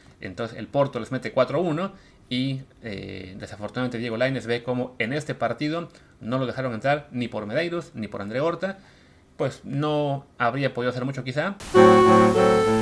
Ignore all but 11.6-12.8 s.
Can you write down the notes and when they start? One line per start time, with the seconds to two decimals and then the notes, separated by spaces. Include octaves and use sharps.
11.74 A2 F#3 C4 F#4
12.05 A2 F#3 C4
12.35 A2 F#3 C4 A4
12.66 A2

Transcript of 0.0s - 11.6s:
entonces el Porto les mete 4-1 y eh, desafortunadamente Diego Laines ve como en este partido no lo dejaron entrar ni por Medeiros ni por André Horta. Pues no habría podido hacer mucho quizá.